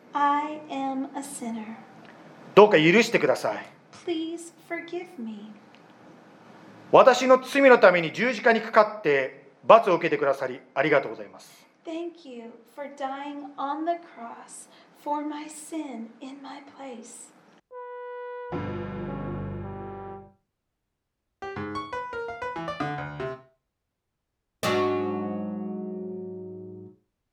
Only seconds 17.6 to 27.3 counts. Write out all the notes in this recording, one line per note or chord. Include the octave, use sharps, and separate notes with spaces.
B4
G1 F2 B2 D3
C#4
G3
G4
G#2
C#6
B4
A#4
F5
B4
E3
D5
D3
D2
C3
G#2 F#3 D4